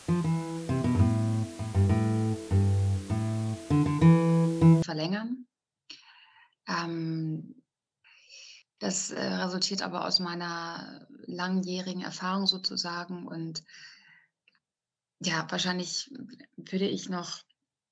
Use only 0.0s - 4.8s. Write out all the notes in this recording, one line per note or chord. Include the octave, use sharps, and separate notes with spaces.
F3
E3
C3
B2
G2
A2
A2
G2
A2
G2
A2
D3
D3
E3
E3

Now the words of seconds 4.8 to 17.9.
verlängern. Ähm, das äh, resultiert aber aus meiner langjährigen Erfahrung sozusagen und ja, wahrscheinlich würde ich noch